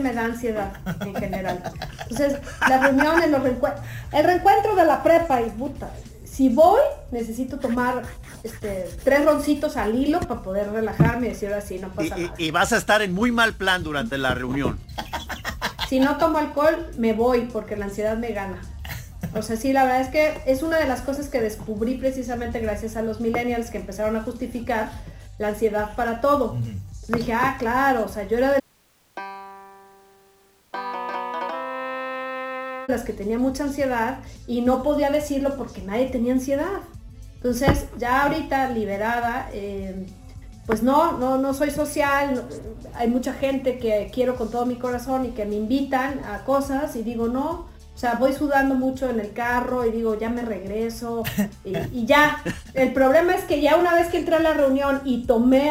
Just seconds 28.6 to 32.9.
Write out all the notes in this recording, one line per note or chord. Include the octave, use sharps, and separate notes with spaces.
G3
G3 B3
F#3
G3
F#3
E3
F#3
E3 C4